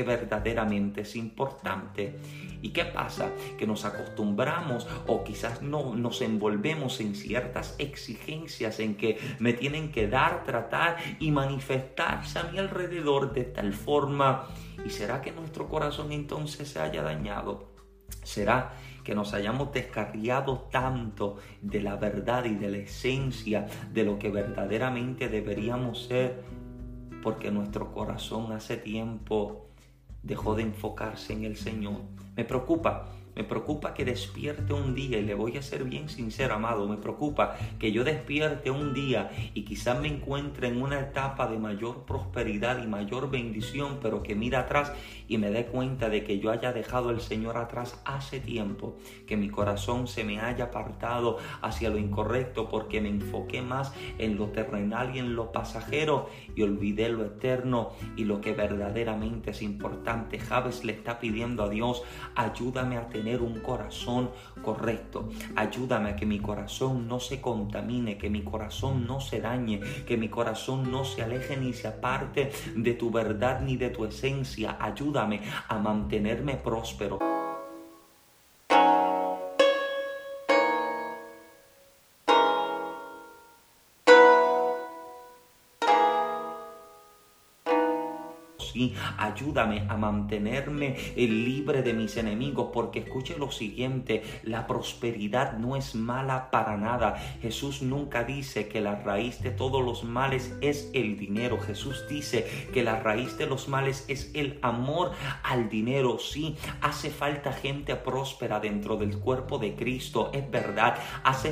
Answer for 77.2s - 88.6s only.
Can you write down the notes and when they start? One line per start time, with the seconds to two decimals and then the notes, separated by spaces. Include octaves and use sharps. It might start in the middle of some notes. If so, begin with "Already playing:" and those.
Already playing: E3 G#3 C#4 E4
78.70 D#3 F#3 C#4
79.59 C#5
80.49 E3 A#3 D#4 C#5
82.28 E3 G#3 C#4 A#4
84.07 F#3 B3 E4 B4
85.82 A#4
85.87 E3 A#3 E4 G#4
87.66 E3 B3 D#4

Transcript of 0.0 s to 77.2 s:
verdaderamente es importante. ¿Y qué pasa? Que nos acostumbramos o quizás no nos envolvemos en ciertas exigencias en que me tienen que dar, tratar y manifestarse a mi alrededor de tal forma. ¿Y será que nuestro corazón entonces se haya dañado? ¿Será que nos hayamos descarriado tanto de la verdad y de la esencia de lo que verdaderamente deberíamos ser? Porque nuestro corazón hace tiempo dejó de enfocarse en el Señor. Me preocupa me preocupa que despierte un día, y le voy a ser bien sincero, amado, me preocupa que yo despierte un día y quizás me encuentre en una etapa de mayor prosperidad y mayor bendición, pero que mira atrás y me dé cuenta de que yo haya dejado el Señor atrás hace tiempo, que mi corazón se me haya apartado hacia lo incorrecto porque me enfoqué más en lo terrenal y en lo pasajero y olvidé lo eterno y lo que verdaderamente es importante. Javes le está pidiendo a Dios, ayúdame a tener tener un corazón correcto. Ayúdame a que mi corazón no se contamine, que mi corazón no se dañe, que mi corazón no se aleje ni se aparte de tu verdad ni de tu esencia. Ayúdame a mantenerme próspero,